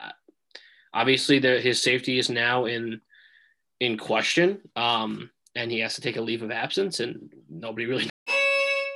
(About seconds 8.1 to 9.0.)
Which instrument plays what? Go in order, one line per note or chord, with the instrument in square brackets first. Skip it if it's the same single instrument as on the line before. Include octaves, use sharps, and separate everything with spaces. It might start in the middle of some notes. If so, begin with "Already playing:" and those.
[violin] C#5 E7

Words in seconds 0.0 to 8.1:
obviously the, his safety is now in in question um and he has to take a leave of absence and nobody really